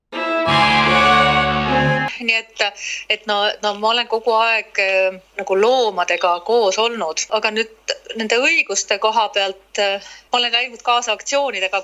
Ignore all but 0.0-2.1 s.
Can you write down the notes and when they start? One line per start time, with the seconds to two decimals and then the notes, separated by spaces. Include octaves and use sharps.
0.12 E4
0.48 D2 G#5 C6 D6
0.86 C#5 F#5
1.66 C4 G#5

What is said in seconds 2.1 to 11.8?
nii et, et no, no ma olen kogu aeg nagu loomadega koos olnud, aga nüüd nende õiguste koha pealt ma olen läinud kaasa aktsioonidega,